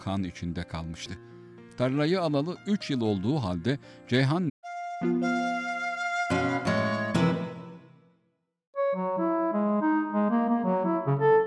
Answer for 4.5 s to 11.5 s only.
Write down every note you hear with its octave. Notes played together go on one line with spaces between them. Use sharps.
F5
F3 B3 F4
C5 F5
B2 C#4 B5 C6 F#6
A2 G#3 C#5
C3 E3 F3 E4 A#4 B4
C#5
F#3
E4
G#3
D#4
G#3
A#3
A#3
F#3
E4
C#3
A4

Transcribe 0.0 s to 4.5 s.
kan içinde kalmıştı. Tarlayı alalı 3 yıl olduğu halde Ceyhan